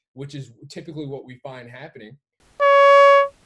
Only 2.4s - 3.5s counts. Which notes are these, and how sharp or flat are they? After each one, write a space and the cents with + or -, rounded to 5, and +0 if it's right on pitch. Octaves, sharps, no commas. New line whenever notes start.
C#5 +20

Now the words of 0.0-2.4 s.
which is typically what we find happening.